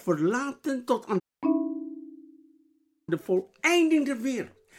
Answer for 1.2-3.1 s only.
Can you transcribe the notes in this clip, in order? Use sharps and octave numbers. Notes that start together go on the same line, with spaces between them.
C#4 D#4 E4 E5